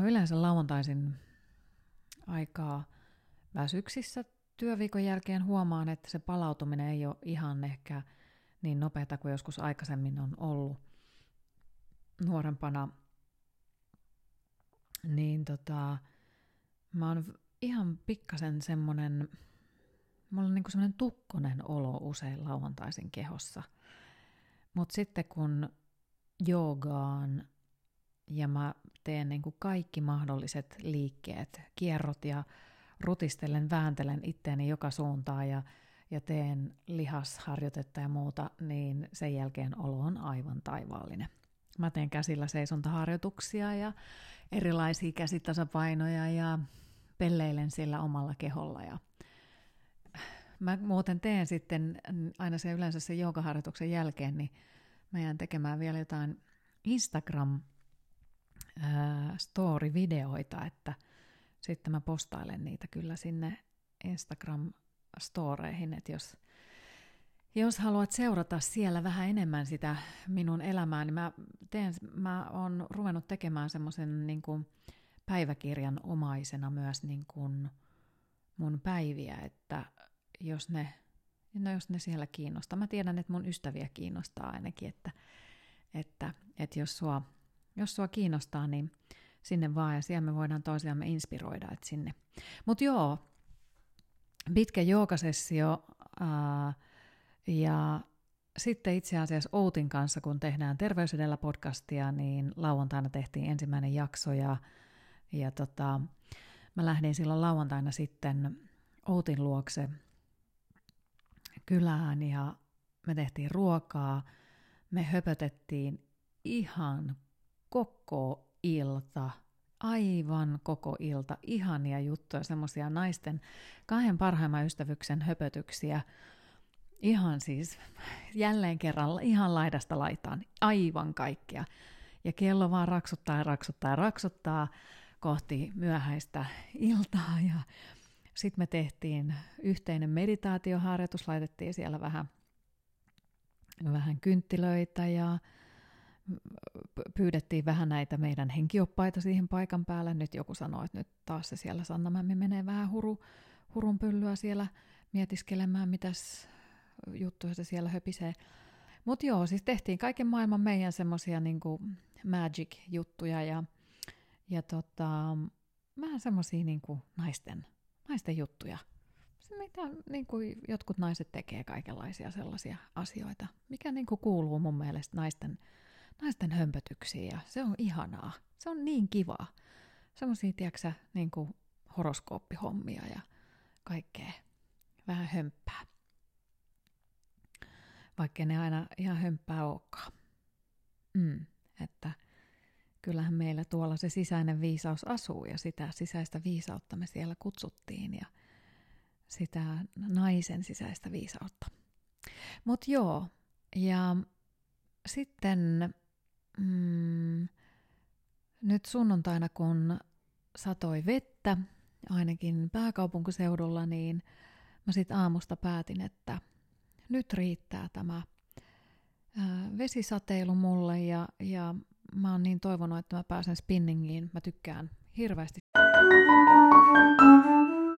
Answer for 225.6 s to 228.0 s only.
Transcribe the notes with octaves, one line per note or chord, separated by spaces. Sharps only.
E5 F#6
F#6
F#4
A#6
D4
B5
D4 A#5
C#6
D4
G6
C#4 E6
D4
E4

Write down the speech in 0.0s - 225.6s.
yleensä lauantaisin aikaa väsyksissä työviikon jälkeen huomaan, että se palautuminen ei ole ihan ehkä niin nopeata kuin joskus aikaisemmin on ollut nuorempana. Niin tota, mä oon ihan pikkasen semmonen, mulla on niinku semmoinen tukkonen olo usein lauantaisin kehossa– mutta sitten kun joogaan ja mä teen niin kuin kaikki mahdolliset liikkeet, kierrot ja rutistelen, vääntelen itteeni joka suuntaan ja, ja teen lihasharjoitetta ja muuta, niin sen jälkeen olo on aivan taivaallinen. Mä teen käsillä seisontaharjoituksia ja erilaisia käsitasapainoja ja pelleilen sillä omalla keholla ja Mä muuten teen sitten aina se yleensä sen joogaharjoituksen jälkeen, niin mä jään tekemään vielä jotain Instagram story-videoita, että sitten mä postailen niitä kyllä sinne Instagram-storeihin, että jos, jos haluat seurata siellä vähän enemmän sitä minun elämää, niin mä, teen, mä oon ruvennut tekemään semmoisen niin päiväkirjan omaisena myös niin kuin mun päiviä, että jos ne, no jos ne siellä kiinnostaa. Mä tiedän, että mun ystäviä kiinnostaa ainakin, että, että, että jos, sua, jos sua kiinnostaa, niin sinne vaan ja siellä me voidaan toisiamme inspiroida, että sinne. Mutta joo, pitkä jookasessio ää, ja sitten itse asiassa Outin kanssa, kun tehdään Terveys podcastia, niin lauantaina tehtiin ensimmäinen jakso ja, ja tota, mä lähdin silloin lauantaina sitten Outin luokse kylään ja me tehtiin ruokaa. Me höpötettiin ihan koko ilta aivan koko ilta ihania juttuja, semmoisia naisten kahden parhaimman ystävyksen höpötyksiä. Ihan siis jälleen kerran ihan laidasta laitaan, aivan kaikkea. Ja kello vaan raksuttaa ja raksuttaa ja raksuttaa kohti myöhäistä iltaa ja sitten me tehtiin yhteinen meditaatioharjoitus, laitettiin siellä vähän, vähän kynttilöitä ja pyydettiin vähän näitä meidän henkioppaita siihen paikan päälle. Nyt joku sanoi, että nyt taas se siellä Sannamämmi menee vähän huru, hurun pyllyä siellä mietiskelemään, mitäs juttuja se siellä höpisee. Mutta joo, siis tehtiin kaiken maailman meidän semmoisia niinku magic-juttuja ja, ja tota, vähän semmoisia niinku naisten, naisten juttuja. Se, mitä niin kuin jotkut naiset tekee kaikenlaisia sellaisia asioita, mikä niin kuin kuuluu mun mielestä naisten naisten hömpötyksiä ja se on ihanaa. Se on niin kivaa. Semmoisia, tiedätkö niin kuin horoskooppihommia ja kaikkea. Vähän hömppää. Vaikka ne aina ihan hömppää olekaan. Mm, että kyllähän meillä tuolla se sisäinen viisaus asuu ja sitä sisäistä viisautta me siellä kutsuttiin ja sitä naisen sisäistä viisautta. Mutta joo, ja sitten mm, nyt sunnuntaina, kun satoi vettä, ainakin pääkaupunkiseudulla, niin mä sitten aamusta päätin, että nyt riittää tämä vesisateilu mulle ja, ja mä oon niin toivonut, että mä pääsen spinningiin. Mä tykkään hirveästi